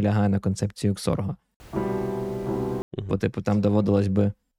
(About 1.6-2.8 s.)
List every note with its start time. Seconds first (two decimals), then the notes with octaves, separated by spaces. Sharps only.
1.73 C2 B2 G3 C4
2.46 C2 B2 G3 C4